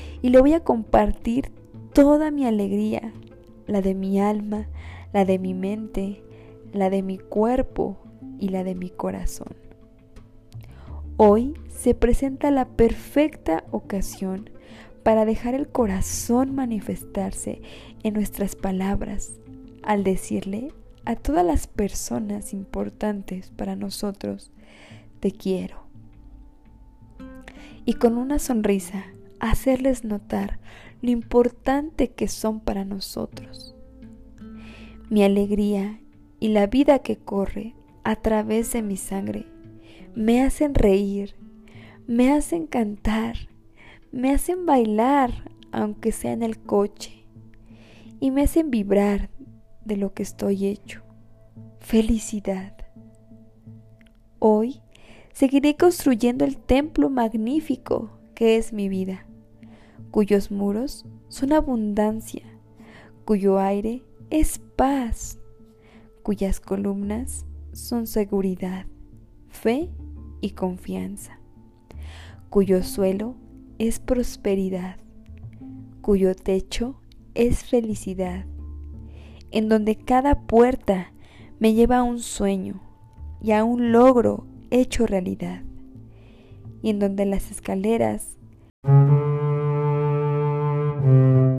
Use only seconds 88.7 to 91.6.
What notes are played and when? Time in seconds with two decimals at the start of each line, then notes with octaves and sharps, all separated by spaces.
88.85 C#3
89.16 D3
91.02 C3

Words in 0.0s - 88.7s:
y le voy a compartir toda mi alegría, la de mi alma, la de mi mente, la de mi cuerpo y la de mi corazón. Hoy se presenta la perfecta ocasión para dejar el corazón manifestarse en nuestras palabras al decirle a todas las personas importantes para nosotros, te quiero. Y con una sonrisa hacerles notar lo importante que son para nosotros mi alegría y la vida que corre a través de mi sangre me hacen reír, me hacen cantar, me hacen bailar aunque sea en el coche y me hacen vibrar de lo que estoy hecho. Felicidad. Hoy seguiré construyendo el templo magnífico que es mi vida, cuyos muros son abundancia, cuyo aire es paz, cuyas columnas son seguridad, fe y confianza, cuyo suelo es prosperidad, cuyo techo es felicidad, en donde cada puerta me lleva a un sueño y a un logro hecho realidad, y en donde las escaleras